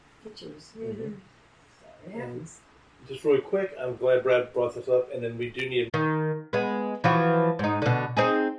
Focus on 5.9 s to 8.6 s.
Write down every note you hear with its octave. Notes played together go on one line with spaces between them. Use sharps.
D#3
G#3 B3
E3 F3 F#4
G#2 D#4
B2 D3
C4 D#4 G#4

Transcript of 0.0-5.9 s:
pictures. Mhm. So it happens. Just really quick, I'm glad Brad brought this up, and then we do need to